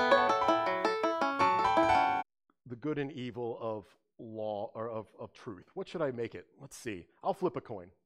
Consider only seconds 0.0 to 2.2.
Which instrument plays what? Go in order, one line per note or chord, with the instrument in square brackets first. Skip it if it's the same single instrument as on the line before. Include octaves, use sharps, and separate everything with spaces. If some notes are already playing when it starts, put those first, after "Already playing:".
Already playing: [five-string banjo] B3 [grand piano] A4 E5 G5 A5
[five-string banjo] C#5
[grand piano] F#5 A5
[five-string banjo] A4
[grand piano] G5 B5
[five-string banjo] E4
F#3
A4
E4
C#4
[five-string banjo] F#3 [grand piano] A5 C#6
[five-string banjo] A4
[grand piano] G5 B5
[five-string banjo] E4
[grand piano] G5
F#5 A5
[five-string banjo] C#4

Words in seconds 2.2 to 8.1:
the good and evil of law or of, of truth. What should I make it? Let's see. I'll flip a coin.